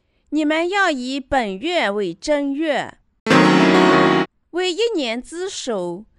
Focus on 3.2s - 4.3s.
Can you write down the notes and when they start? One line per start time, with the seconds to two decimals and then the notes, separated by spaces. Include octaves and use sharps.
3.26 A3
3.30 D#2 D#3 F#3 C4
3.45 C#4
3.60 E4
3.74 F#4
3.89 D#2 D#3 F#3